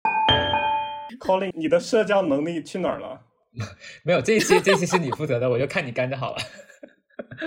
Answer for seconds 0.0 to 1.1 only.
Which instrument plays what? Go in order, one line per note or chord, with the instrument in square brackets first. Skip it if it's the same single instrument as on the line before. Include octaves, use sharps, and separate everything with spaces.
[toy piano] A5
[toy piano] D5 [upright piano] G7
[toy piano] A5